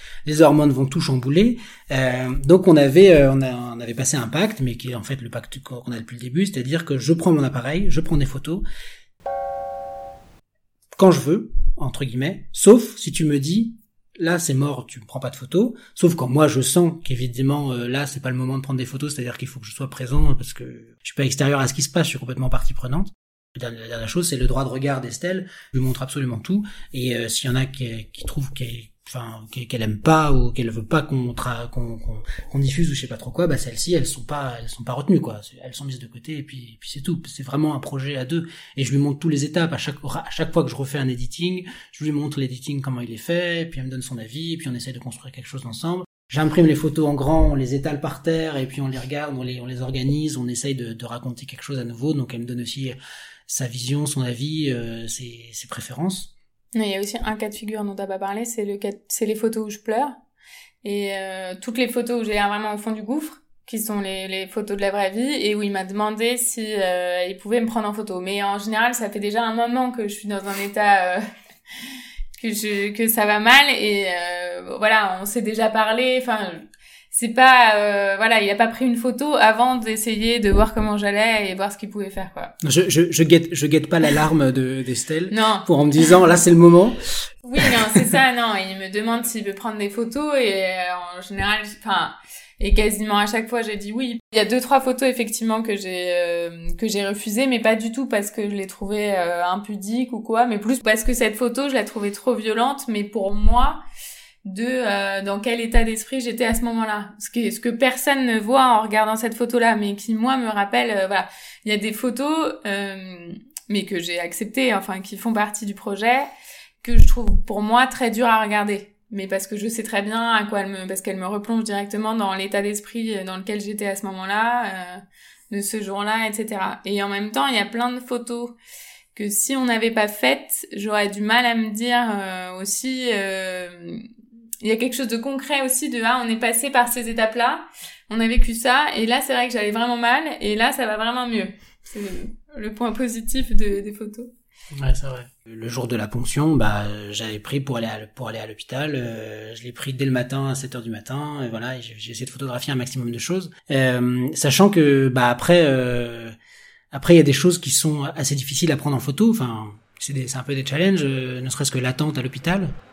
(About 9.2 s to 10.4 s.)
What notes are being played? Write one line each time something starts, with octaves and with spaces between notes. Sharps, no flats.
C#5 F5 G5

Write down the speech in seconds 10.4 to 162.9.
quand je veux, entre guillemets, sauf si tu me dis là c'est mort, tu me prends pas de photos, sauf quand moi je sens qu'évidemment euh, là c'est pas le moment de prendre des photos, c'est-à-dire qu'il faut que je sois présent parce que je suis pas extérieur à ce qui se passe, je suis complètement partie prenante. La dernière chose, c'est le droit de regard d'Estelle. Je lui montre absolument tout. Et euh, s'il y en a qui, qui trouvent qu'elle enfin qu'elle aime pas ou qu'elle veut pas qu'on qu'on diffuse ou je sais pas trop quoi bah celles-ci elles sont pas elles sont pas retenues quoi elles sont mises de côté et puis puis c'est tout c'est vraiment un projet à deux et je lui montre tous les étapes à chaque à chaque fois que je refais un editing je lui montre l'editing comment il est fait et puis elle me donne son avis et puis on essaye de construire quelque chose ensemble J'imprime les photos en grand, on les étale par terre et puis on les regarde, on les, on les organise, on essaye de, raconter quelque chose à nouveau. Donc elle me donne aussi sa vision, son avis, euh, ses, préférences. Il y a aussi un cas de figure dont t'as pas parlé, c'est le c'est les photos où je pleure et euh, toutes les photos où j'ai l'air vraiment au fond du gouffre, qui sont les, les photos de la vraie vie et où il m'a demandé si euh, il pouvait me prendre en photo. Mais en général, ça fait déjà un moment que je suis dans un état euh, que je que ça va mal et euh, voilà, on s'est déjà parlé. Enfin, c'est pas euh, voilà il a pas pris une photo avant d'essayer de voir comment j'allais et voir ce qu'il pouvait faire quoi je je je guette je guette pas l'alarme de d'Estelle non pour en me disant là c'est le moment oui non c'est ça non il me demande s'il veut prendre des photos et euh, en général enfin et quasiment à chaque fois j'ai dit oui il y a deux trois photos effectivement que j'ai euh, que j'ai refusé mais pas du tout parce que je les trouvais euh, impudiques ou quoi mais plus parce que cette photo je la trouvais trop violente mais pour moi de euh, dans quel état d'esprit j'étais à ce moment-là. Ce que, ce que personne ne voit en regardant cette photo-là, mais qui moi me rappelle, euh, voilà, il y a des photos, euh, mais que j'ai acceptées, enfin qui font partie du projet, que je trouve pour moi très dur à regarder. Mais parce que je sais très bien à quoi elle me, parce qu'elle me replonge directement dans l'état d'esprit dans lequel j'étais à ce moment-là, de ce jour-là, etc. Et en même temps, il y a plein de photos que si on n'avait pas faites, j'aurais du mal à me dire aussi il y a quelque chose de concret aussi de ah on est passé par ces étapes là on a vécu ça et là c'est vrai que j'allais vraiment mal et là ça va vraiment mieux. C'est le point positif de, des photos. Ouais c'est vrai le jour de la ponction bah j'avais pris pour aller à, l'hôpital euh, je l'ai pris dès le matin à 7 heures du matin et voilà j'ai essayé de photographier un maximum de choses euh, sachant que bah après euh, après il y a des choses qui sont assez difficiles à prendre en photo enfin c'est un peu des challenges ne serait-ce que l'attente à l'hôpital